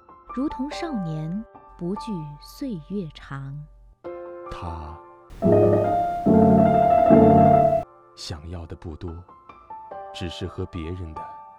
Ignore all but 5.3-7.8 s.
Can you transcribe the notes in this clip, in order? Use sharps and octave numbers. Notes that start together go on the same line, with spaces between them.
G#2 F3 G#3 E5
D#5
D5
D#5
F5
F#2 D3 F#3 A3 E5
F5
E5
F5
E5
F5
E5
F5
E5
F5
E5
F#2 D3 F#3 A3 F5
E5
F5
E5
F5
E5